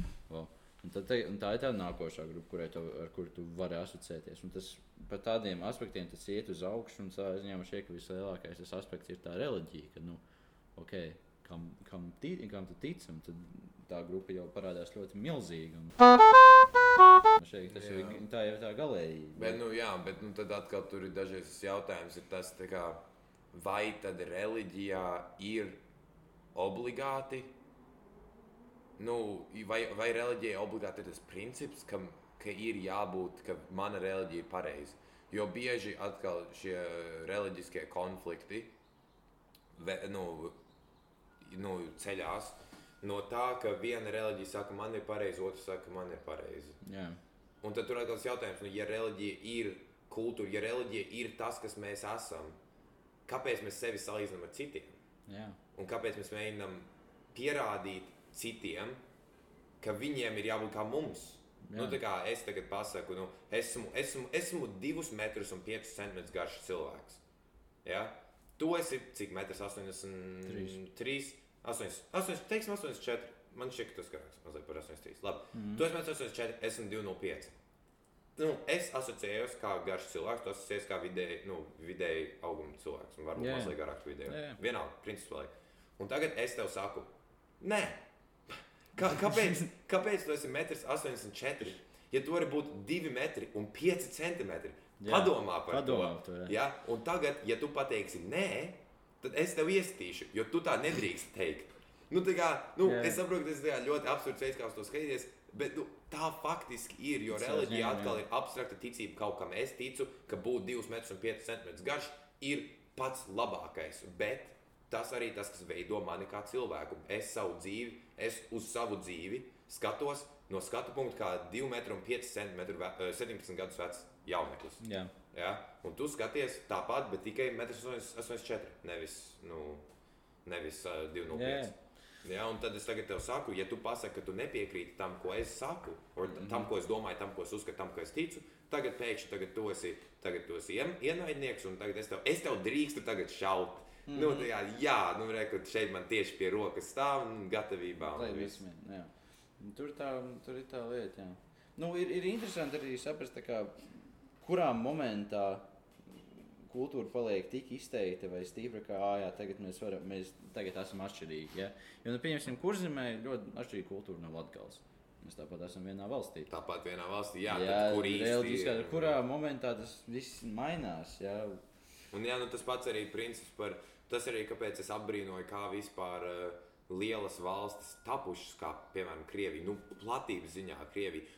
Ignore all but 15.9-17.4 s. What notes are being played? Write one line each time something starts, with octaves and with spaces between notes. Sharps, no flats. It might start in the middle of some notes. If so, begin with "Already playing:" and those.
B3
A4
C5
B4
F#4
A4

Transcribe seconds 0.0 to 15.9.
O. Un tad, te, un tā ir tā nākošā grupa, kurai tu, ar kuru tu vari asociēties. Un tas par tādiem aspektiem tas iet uz augšu. Un ziņā man šķiet, ka vislielākais tas aspekts ir tā reliģija. Ka, nu, okay, kam, kam, ti, kam tu tici, un tad tā grupa jau parādās ļoti milzīga.